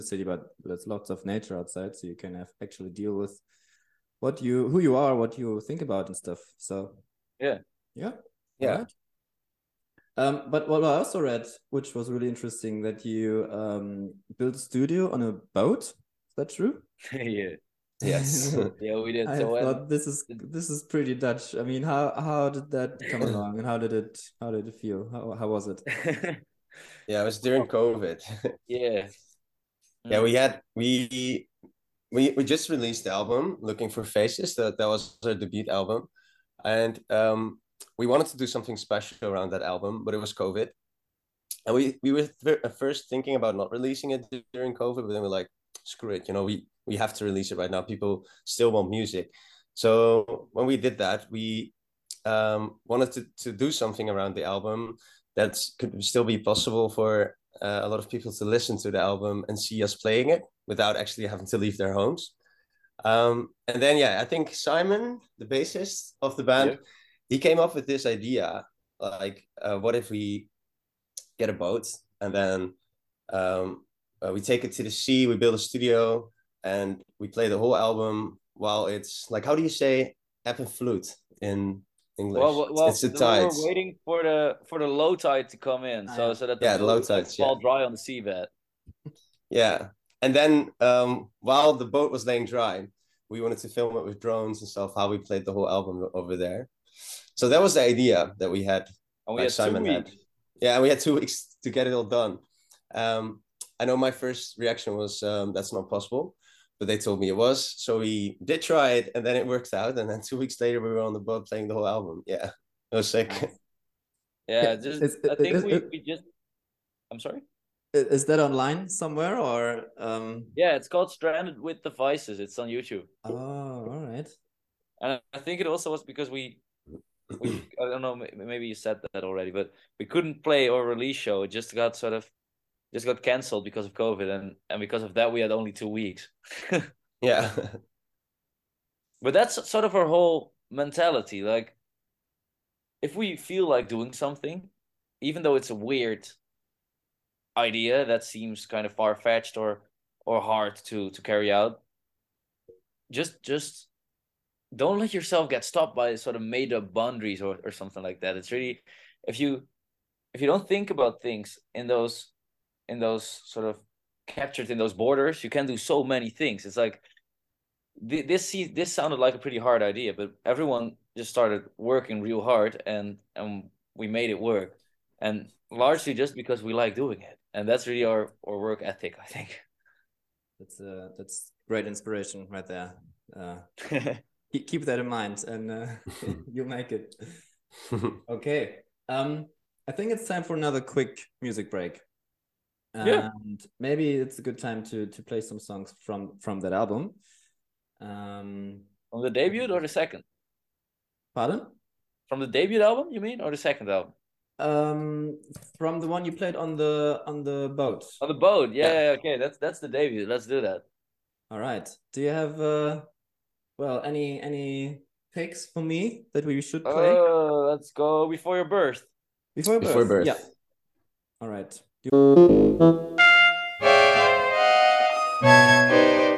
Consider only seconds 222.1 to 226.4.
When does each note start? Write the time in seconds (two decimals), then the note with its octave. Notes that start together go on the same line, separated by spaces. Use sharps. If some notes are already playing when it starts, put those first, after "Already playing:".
222.12 C#3
222.36 F3
222.49 G#1
222.80 E3
223.19 F5
223.83 G#4 C#5 D5 E5 F5 G5
224.21 C5
224.52 D#5 F5 F#5
225.12 D#6
225.44 B2 C#5 E5 A5 G#6
225.89 D#4 G4 B4 C5 D5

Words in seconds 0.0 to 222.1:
the city, but there's lots of nature outside, so you can have actually deal with what you who you are, what you think about and stuff. So Yeah. yeah, yeah alright. Um, but what I also read, which was really interesting, that you um built a studio on a boat. Is that true? yeah yes yeah we did I so when thought this is this is pretty Dutch. I mean, how how did that come along, and how did it how did it feel? How how was it? yeah it was during COVID yeah Yeah, Mm. we had we we we just released the album Looking for Faces. That that was our debut album, and um, we wanted to do something special around that album, but it was COVID, and we we were th- at first thinking about not releasing it during COVID, but then we're like, screw it, you know, we we have to release it right now. People still want music, so when we did that, we um, wanted to to do something around the album that could still be possible for uh, a lot of people to listen to the album and see us playing it without actually having to leave their homes. Um, and then, yeah, I think Simon, the bassist of the band, Yeah. he came up with this idea like, uh, what if we get a boat and then um, uh, we take it to the sea, we build a studio, and we play the whole album while it's like, how do you say ebb and flute in English? Well, well, well it's the we tides. were waiting for the for the low tide to come in, so yeah. so that Yeah, the low boat would tides, fall yeah. dry on the seabed. Yeah. And then um, while the boat was laying dry, we wanted to film it with drones and stuff, how we played the whole album over there. So that was the idea that we had. And we had Simon two had. weeks. Yeah, and we had two weeks to get it all done. Um, I know my first reaction was um, that's not possible, but they told me it was. So we did try it, and then it worked out. And then two weeks later, we were on the boat playing the whole album. Yeah, it was sick. Yeah, Yeah, just it's- I think it- we, it- we just. I'm sorry. Is that online somewhere or um? Yeah, it's called Stranded with The Vices. It's on YouTube, Oh, all right. and I think it also was because we we I don't know maybe you said that already, but we couldn't play our release show. It just got sort of just got canceled because of COVID, and and because of that we had only two weeks. yeah. but that's sort of our whole mentality. Like, if we feel like doing something, even though it's a weird idea that seems kind of far fetched or or hard to to carry out, just just don't let yourself get stopped by sort of made up boundaries or, or something like that. It's really if you if you don't think about things in those in those sort of captured in those borders, you can do so many things. It's like this this sounded like a pretty hard idea, but everyone just started working real hard and and we made it work. And largely just because we like doing it. And that's really our, our work ethic, I think. That's uh that's great inspiration right there. Uh keep that in mind and uh, you make it okay um i think it's time for another quick music break and yeah. maybe it's a good time to to play some songs from from that album um from the debut or the second pardon from the debut album you mean or the second album um from the one you played on the on the boat on the boat yeah, yeah. okay that's that's the debut let's do that all right do you have uh well, any any picks for me that we should play? Uh, let's go before your birth. Before birth. Before birth. Yeah. All right. Do